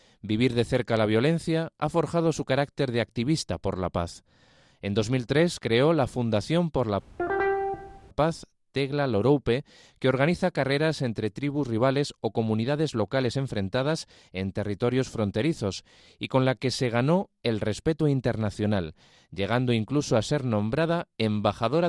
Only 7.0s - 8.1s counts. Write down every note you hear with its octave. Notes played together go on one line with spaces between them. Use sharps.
F4
G4
G4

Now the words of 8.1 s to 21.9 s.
Paz Tegla Loroupe, que organiza carreras entre tribus rivales o comunidades locales enfrentadas en territorios fronterizos y con la que se ganó el respeto internacional, llegando incluso a ser nombrada embajadora